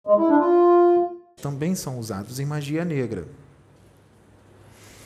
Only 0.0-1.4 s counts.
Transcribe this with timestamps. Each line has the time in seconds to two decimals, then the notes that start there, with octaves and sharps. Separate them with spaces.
0.07 G#3
0.18 E4
0.29 D4
0.40 F4